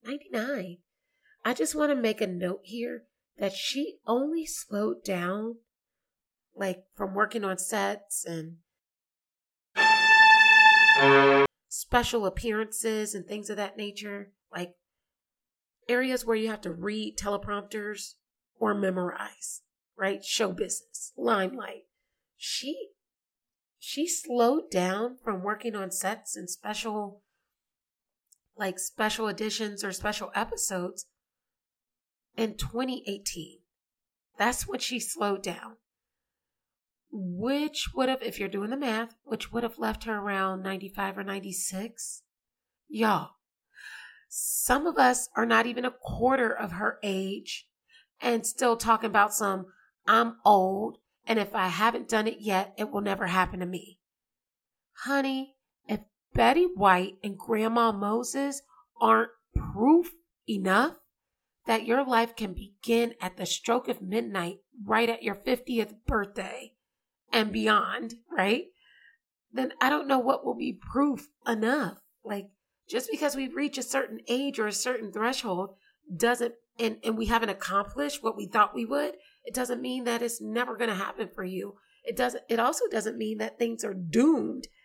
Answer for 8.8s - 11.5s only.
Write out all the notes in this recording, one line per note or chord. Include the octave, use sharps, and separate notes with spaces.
A5
C#3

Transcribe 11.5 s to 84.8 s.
special appearances and things of that nature, like areas where you have to read teleprompters or memorize, right? Show business, limelight. She she slowed down from working on sets and special like special editions or special episodes in 2018. That's when she slowed down. Which would have, if you're doing the math, which would have left her around 95 or 96. Y'all, some of us are not even a quarter of her age and still talking about some, I'm old, and if I haven't done it yet, it will never happen to me. Honey, Betty White and Grandma Moses aren't proof enough that your life can begin at the stroke of midnight, right at your 50th birthday and beyond, right? Then I don't know what will be proof enough. Like, just because we reach a certain age or a certain threshold doesn't and, and we haven't accomplished what we thought we would, it doesn't mean that it's never going to happen for you. It doesn't it also doesn't mean that things are doomed